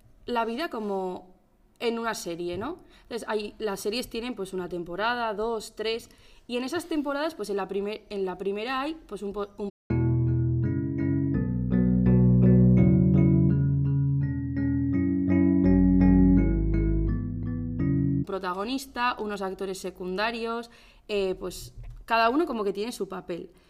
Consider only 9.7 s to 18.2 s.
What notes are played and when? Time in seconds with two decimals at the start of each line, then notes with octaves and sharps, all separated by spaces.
9.90 E2 B2 G#3 E4
10.26 E2 B2 G#3 E4
10.62 F#2 C#3 G#3 C#4 E4
10.98 F#2 C#3 G#3 C#4 E4
11.34 B1 B2 F#3 B3
11.70 B1 B2 F#3 B3
12.06 B1 B2 F#3 B3
12.42 B1 B2 F#3 B3
12.77 E2 C#3 F#3 E4
13.13 E2 C#3 F#3 E4
13.49 E2 C#3 G#3
13.85 E2 C#3 G#3
14.21 E2 B2 G#3 C#4
14.56 E2 B2 G#3 C#4
14.92 F#2 F#3 C#4 E4
15.28 F#2 F#3 C#4 E4
15.63 G#1 F#2 F#3 C#4
16.00 G#1 F#2 F#3 C#4
16.36 G#1 G#2 G#3 E4
16.72 G#1 G#2 G#3 E4
17.07 G#2 E3 B3
17.43 G#2 E3 B3
17.79 E2 C#3 F#3 C#4 E4